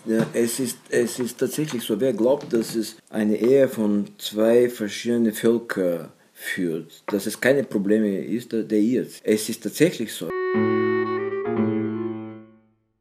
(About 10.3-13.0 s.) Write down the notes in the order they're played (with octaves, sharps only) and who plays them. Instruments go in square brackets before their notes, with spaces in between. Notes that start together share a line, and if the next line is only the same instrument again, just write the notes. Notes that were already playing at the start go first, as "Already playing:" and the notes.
Already playing: [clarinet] F#4
[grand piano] A2
[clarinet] F#4
G4
G4
[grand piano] A#2 [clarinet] G#4
[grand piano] A2 [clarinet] G4
[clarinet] G#4
G4
E4
F4